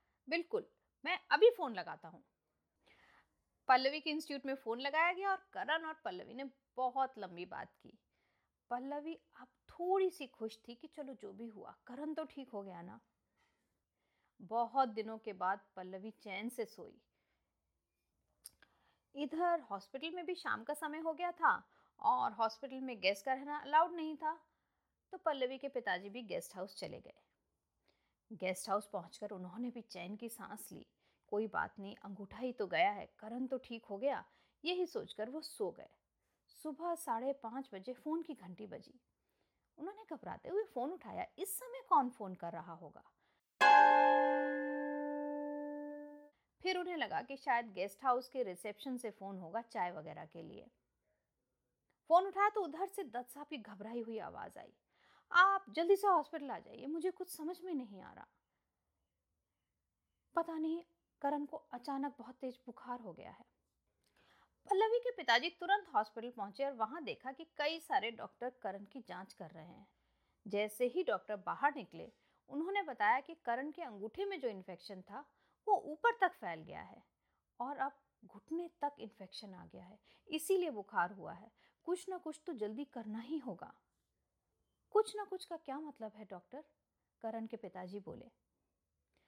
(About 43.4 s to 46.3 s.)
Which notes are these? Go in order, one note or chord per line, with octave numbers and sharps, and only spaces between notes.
D4 C5 G#5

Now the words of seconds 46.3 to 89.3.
फिर उन्हें लगा कि शायद गेस्ट हाउस के रिसेप्शन से फ़ोन होगा चाय वगैरह के लिए। फ़ोन उठाया तो उधर से दत्त साहब की घबराई हुई आवाज़ आई। आप जल्दी से हॉस्पिटल आ जाइए, मुझे कुछ समझ में नहीं आ रहा। पता नहीं करण को अचानक बहुत तेज बुखार हो गया है। पल्लवी के पिताजी तुरंत हॉस्पिटल पहुँचे और वहाँ देखा कि कई सारे डॉक्टर करण की जाँच कर रहे हैं। जैसे ही डॉक्टर बाहर निकले, उन्होंने बताया कि करण के अंगूठे में जो इन्फेक्शन था, वो ऊपर तक फैल गया है और अब घुटने तक इन्फेक्शन आ गया है। इसीलिए बुखार हुआ है। कुछ ना कुछ तो जल्दी करना ही होगा। कुछ ना कुछ का क्या मतलब है, डॉक्टर? करण के पिताजी बोले।